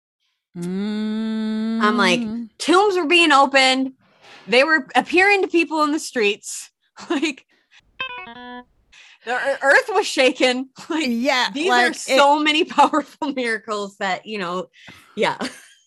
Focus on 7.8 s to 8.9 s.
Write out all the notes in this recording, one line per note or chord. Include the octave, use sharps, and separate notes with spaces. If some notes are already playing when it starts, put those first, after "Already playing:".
C5
B4
F#4
A#3
B3